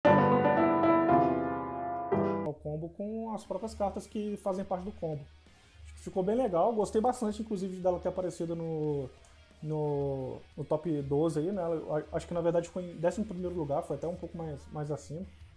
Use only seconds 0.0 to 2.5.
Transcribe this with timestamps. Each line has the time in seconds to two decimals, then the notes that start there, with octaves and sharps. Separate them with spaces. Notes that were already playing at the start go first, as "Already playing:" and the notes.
0.05 G2 D3 F3 D4
0.18 B3
0.32 B3
0.45 D4
0.57 E4
0.83 E4
1.09 E2 C3 E3 F4
2.12 G2 E3 G4